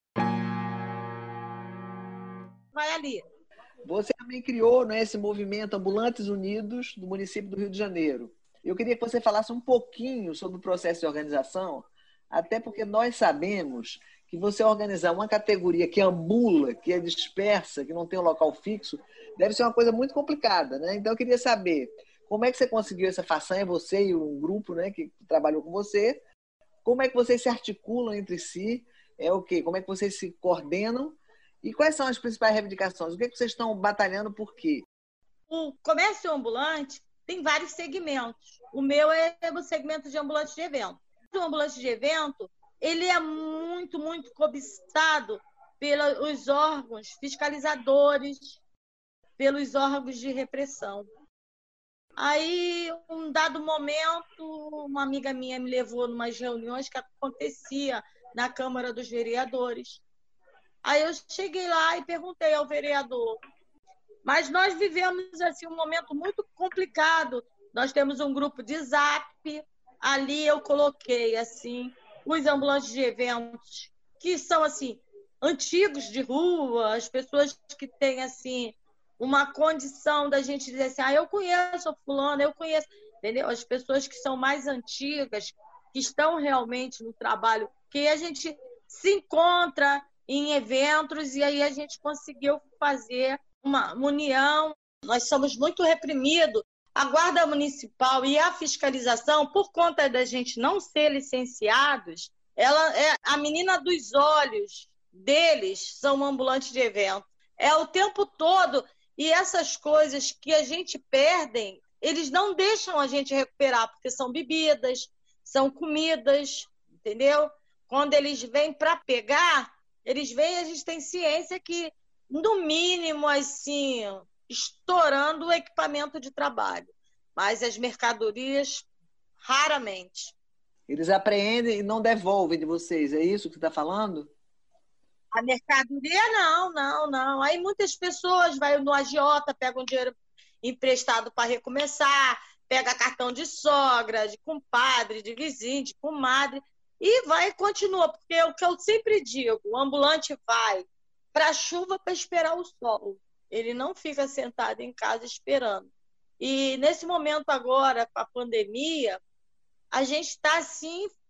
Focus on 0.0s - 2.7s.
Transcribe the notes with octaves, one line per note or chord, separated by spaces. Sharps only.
A#2 F#3 G#5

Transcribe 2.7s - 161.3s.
vai ali. Você também criou né, esse movimento Ambulantes Unidos do município do Rio de Janeiro. Eu queria que você falasse um pouquinho sobre o processo de organização, até porque nós sabemos que você organizar uma categoria que ambula, que é dispersa, que não tem um local fixo, deve ser uma coisa muito complicada, né? Então eu queria saber como é que você conseguiu essa façanha, você e um grupo, né, que trabalhou com você, como é que vocês se articulam entre si, é o quê? Como é que vocês se coordenam e quais são as principais reivindicações? O que, é que vocês estão batalhando por quê? O comércio ambulante tem vários segmentos. O meu é o segmento de ambulante de evento. O ambulante de evento, ele é muito, muito cobiçado pelos órgãos fiscalizadores, pelos órgãos de repressão. Aí, um dado momento, uma amiga minha me levou umas reuniões que acontecia na Câmara dos Vereadores. Aí eu cheguei lá e perguntei ao vereador. Mas nós vivemos assim um momento muito complicado. Nós temos um grupo de Zap, ali eu coloquei assim os ambulantes de eventos que são assim antigos de rua, as pessoas que têm assim uma condição da gente dizer assim, ah, eu conheço o fulano, eu conheço, entendeu? As pessoas que são mais antigas, que estão realmente no trabalho, que a gente se encontra em eventos e aí a gente conseguiu fazer uma união. Nós somos muito reprimidos a guarda municipal e a fiscalização, por conta da gente não ser licenciados, ela é a menina dos olhos deles são ambulantes de evento. É o tempo todo e essas coisas que a gente perde, eles não deixam a gente recuperar porque são bebidas, são comidas, entendeu? Quando eles vêm para pegar, eles vêm, a gente tem ciência que no mínimo assim, estourando o equipamento de trabalho, mas as mercadorias raramente. Eles apreendem e não devolvem de vocês, é isso que você está falando? A mercadoria não, não, não. Aí muitas pessoas vai no agiota, pegam dinheiro emprestado para recomeçar, pega cartão de sogra, de compadre, de vizinho, de comadre, e vai e continua, porque é o que eu sempre digo, o ambulante vai para a chuva para esperar o sol. Ele não fica sentado em casa esperando. E nesse momento agora, com a pandemia, a gente está assim